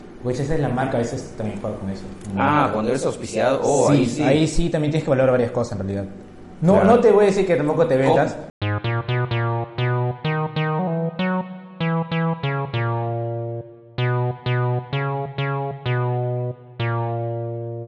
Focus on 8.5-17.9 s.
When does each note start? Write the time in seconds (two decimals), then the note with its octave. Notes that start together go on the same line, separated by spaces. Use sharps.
8.62 G#2
8.84 A#2
9.08 B2
9.31 A#2
9.78 B2
10.24 D#3
10.56 D#3
10.79 F#3
10.87 E3
11.19 F#3
11.80 E3
12.11 E3
12.43 C#3
12.74 A#2
13.98 B2
14.46 B2
14.93 C#3
15.38 C#3
15.86 B2
16.80 A#2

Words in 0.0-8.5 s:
Pues esa es la marca, a veces también juega con eso. Ah, cuando eres auspiciado, oh, sí, ahí sí. también tienes que valorar varias cosas en realidad. No, Claro. no te voy a decir que tampoco te vendas,